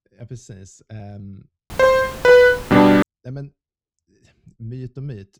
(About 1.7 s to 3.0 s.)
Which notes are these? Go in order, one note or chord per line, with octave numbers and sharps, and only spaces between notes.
C5
B4
B2 G3 D4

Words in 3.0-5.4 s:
nej, men, myt och myt.